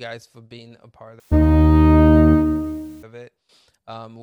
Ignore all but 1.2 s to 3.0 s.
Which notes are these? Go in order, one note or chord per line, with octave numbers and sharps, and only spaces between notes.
D#2 D#4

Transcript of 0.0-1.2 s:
guys for being a part